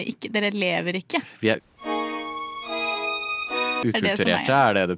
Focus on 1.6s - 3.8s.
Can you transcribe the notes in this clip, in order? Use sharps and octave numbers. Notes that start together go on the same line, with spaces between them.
A#3 D#4 G#4 C#6
A#3 E4 G#4 D#6
B3 D#4 F#4 D#6